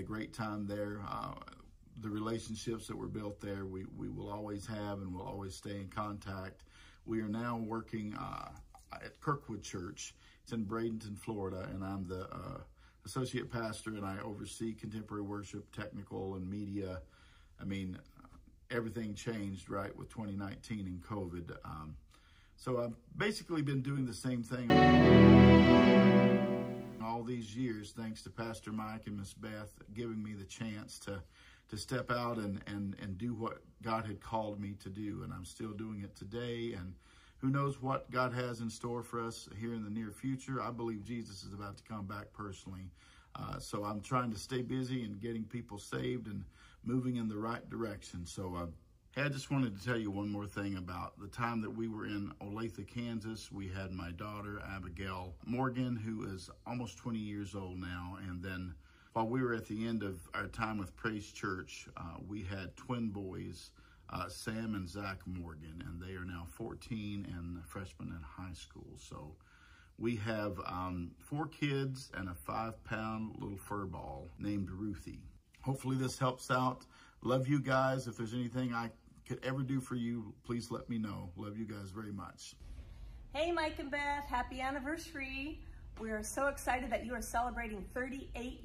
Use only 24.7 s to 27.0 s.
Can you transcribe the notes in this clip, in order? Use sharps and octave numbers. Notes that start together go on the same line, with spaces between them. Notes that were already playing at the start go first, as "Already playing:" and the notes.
Already playing: E2 D3 F#3 F#4
E2 B2 G3 E4
C#2 B2 G3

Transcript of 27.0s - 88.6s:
all these years, thanks to Pastor Mike and Miss Beth giving me the chance to to step out and, and, and do what God had called me to do. And I'm still doing it today. And who knows what God has in store for us here in the near future. I believe Jesus is about to come back personally. Uh, so I'm trying to stay busy and getting people saved and moving in the right direction. So uh, I just wanted to tell you one more thing about the time that we were in Olathe, Kansas. We had my daughter, Abigail Morgan, who is almost 20 years old now. And then while we were at the end of our time with Praise Church, uh, we had twin boys, uh, Sam and Zach Morgan, and they are now 14 and freshmen in high school. So we have um, four kids and a five pound little fur ball named Ruthie. Hopefully this helps out. Love you guys. If there's anything I could ever do for you, please let me know. Love you guys very much. Hey, Mike and Beth, happy anniversary. We are so excited that you are celebrating 38